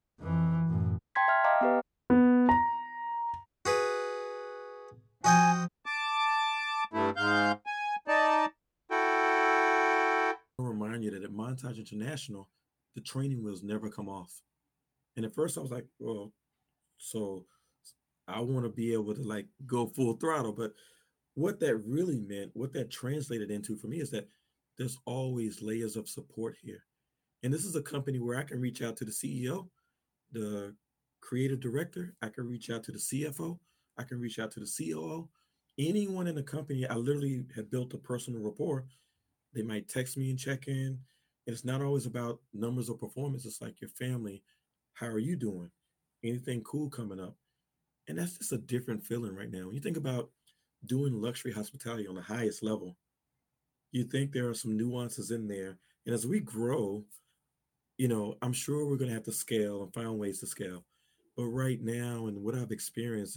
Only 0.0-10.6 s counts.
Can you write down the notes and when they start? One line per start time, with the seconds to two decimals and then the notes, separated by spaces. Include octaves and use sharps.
0.20 F2 E3
0.66 F#2 A2
1.15 G5 A5 C6 G#6 B6
1.28 E5 F6
1.44 D#5 F5 G5 A#5 D6 F6
1.61 B3 G4 B4
2.10 B3
2.49 A#5
3.66 F#4 G#4 B4
5.24 F3 F#4 D#5 G5 G#5
5.86 A5 D6
6.94 G2 A3 E4
7.17 G#2 F5 G6
7.66 G#5
8.08 D#4 D5 A5
8.91 E4 F#4 A4 G5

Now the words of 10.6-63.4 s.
to remind you that at Montage International, the training wheels never come off. And at first I was like, well, so I want to be able to like go full throttle. But what that really meant, what that translated into for me is that there's always layers of support here. And this is a company where I can reach out to the CEO, the creative director, I can reach out to the CFO, I can reach out to the COO, anyone in the company. I literally have built a personal rapport. They might text me and check in. And it's not always about numbers or performance. It's like your family. How are you doing? Anything cool coming up? And that's just a different feeling right now. When you think about doing luxury hospitality on the highest level, you think there are some nuances in there. And as we grow, you know, I'm sure we're going to have to scale and find ways to scale. But right now, and what I've experienced